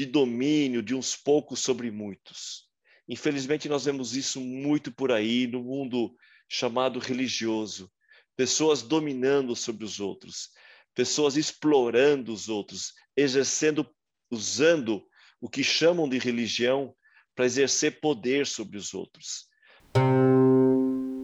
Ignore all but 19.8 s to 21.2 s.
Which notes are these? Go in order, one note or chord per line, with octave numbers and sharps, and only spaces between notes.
C3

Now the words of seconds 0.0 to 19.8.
domínio de uns poucos sobre muitos. Infelizmente nós vemos isso muito por aí no mundo chamado religioso, pessoas dominando sobre os outros, pessoas explorando os outros, exercendo, usando o que chamam de religião para exercer poder sobre os outros.